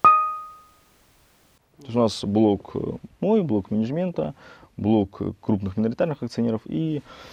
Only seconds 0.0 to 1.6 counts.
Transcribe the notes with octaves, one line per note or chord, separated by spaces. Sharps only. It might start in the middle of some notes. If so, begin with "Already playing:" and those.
D#6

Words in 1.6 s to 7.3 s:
То есть у нас блок э, мой, блок менеджмента, блок крупных миноритарных акционеров и